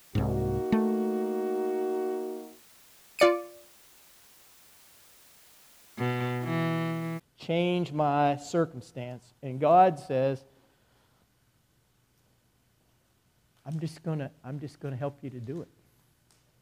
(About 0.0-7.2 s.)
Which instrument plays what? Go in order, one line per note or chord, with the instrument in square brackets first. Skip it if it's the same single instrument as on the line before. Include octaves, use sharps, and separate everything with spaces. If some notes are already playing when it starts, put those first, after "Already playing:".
[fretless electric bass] C2 G#2 [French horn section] A#3 D#4 F#4
[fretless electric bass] A3
[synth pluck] F4 D5 C#7 D#7
[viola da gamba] B2
E3